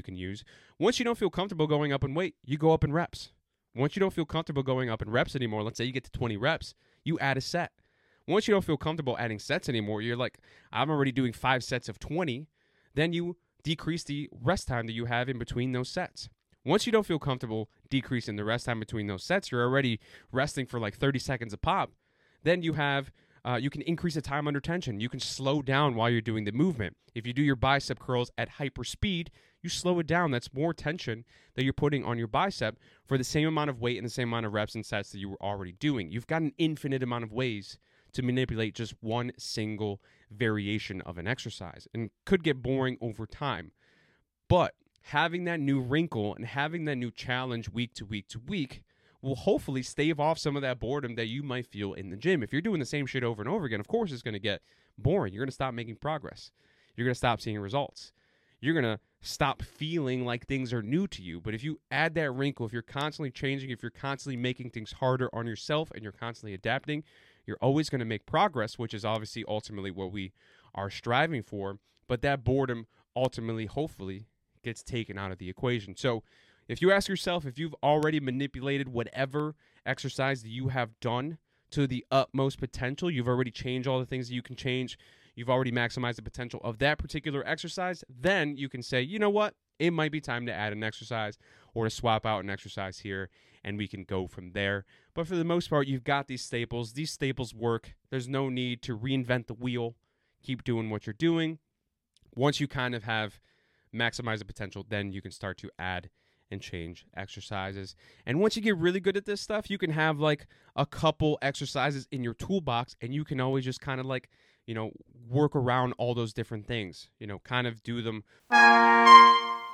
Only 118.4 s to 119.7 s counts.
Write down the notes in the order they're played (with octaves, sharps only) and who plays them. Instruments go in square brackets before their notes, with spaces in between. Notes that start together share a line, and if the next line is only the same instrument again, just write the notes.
[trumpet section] A#3 F4 G#5
C6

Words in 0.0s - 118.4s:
can use. Once you don't feel comfortable going up in weight, you go up in reps. Once you don't feel comfortable going up in reps anymore, let's say you get to 20 reps, you add a set. Once you don't feel comfortable adding sets anymore, you're like, I'm already doing five sets of 20. Then you decrease the rest time that you have in between those sets. Once you don't feel comfortable decreasing the rest time between those sets, you're already resting for like 30 seconds a pop. Then you have uh, you can increase the time under tension. You can slow down while you're doing the movement. If you do your bicep curls at hyper speed, you slow it down. That's more tension that you're putting on your bicep for the same amount of weight and the same amount of reps and sets that you were already doing. You've got an infinite amount of ways to manipulate just one single variation of an exercise and could get boring over time. But having that new wrinkle and having that new challenge week to week to week will hopefully stave off some of that boredom that you might feel in the gym. If you're doing the same shit over and over again, of course it's going to get boring. You're going to stop making progress. You're going to stop seeing results. You're going to stop feeling like things are new to you. But if you add that wrinkle, if you're constantly changing, if you're constantly making things harder on yourself and you're constantly adapting, you're always going to make progress, which is obviously ultimately what we are striving for. But that boredom ultimately, hopefully, gets taken out of the equation. So if you ask yourself if you've already manipulated whatever exercise that you have done to the utmost potential, you've already changed all the things that you can change, you've already maximized the potential of that particular exercise, then you can say, you know what? It might be time to add an exercise or to swap out an exercise here, and we can go from there. But for the most part, you've got these staples. These staples work. There's no need to reinvent the wheel. Keep doing what you're doing. Once you kind of have maximized the potential, then you can start to add and change exercises. And once you get really good at this stuff, you can have like a couple exercises in your toolbox and you can always just kind of like, you know, work around all those different things, you know, kind of do them